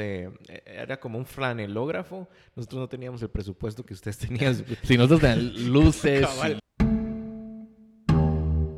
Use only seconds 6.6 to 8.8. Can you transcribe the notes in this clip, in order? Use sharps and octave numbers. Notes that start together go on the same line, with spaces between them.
A3
D#2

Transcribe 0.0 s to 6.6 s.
eh, era como un flanelógrafo. Nosotros no teníamos el presupuesto que ustedes tenían. Si nosotros teníamos luces Cabal.